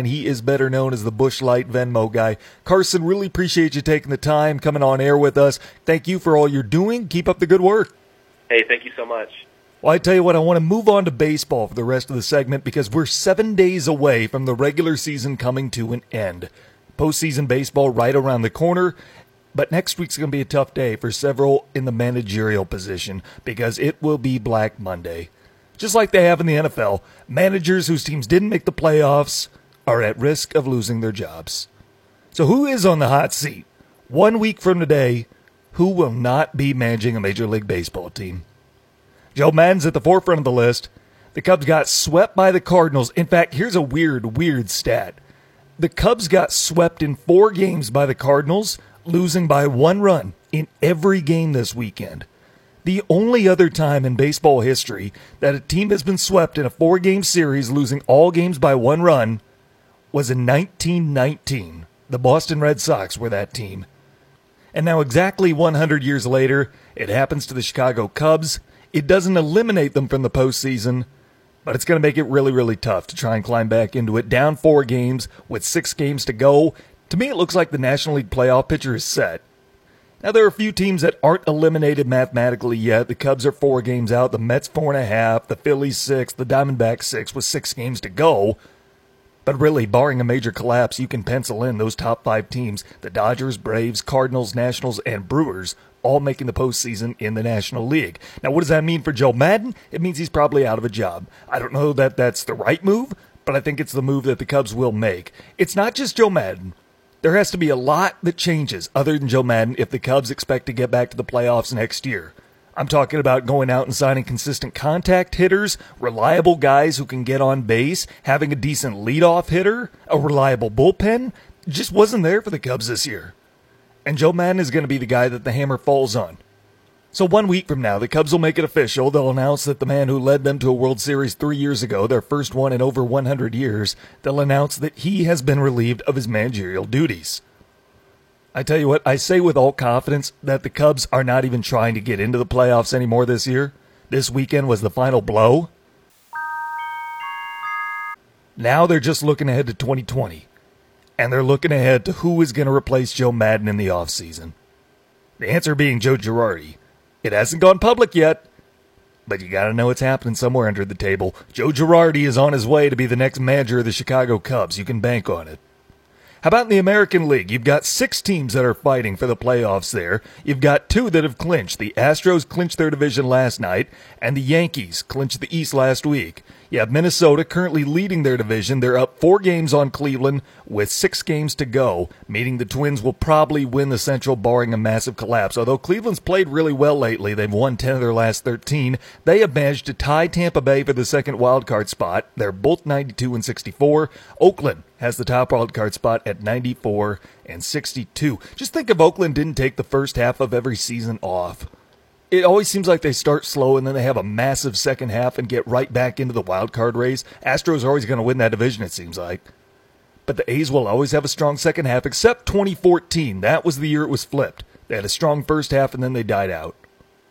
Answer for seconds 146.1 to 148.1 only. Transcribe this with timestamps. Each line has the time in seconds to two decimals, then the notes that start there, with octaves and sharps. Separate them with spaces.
146.33 A#5 D#6 G6
146.77 G6 C#7 G7
147.20 C#6 G#6 C7 F7
147.63 D#6 G#6 C7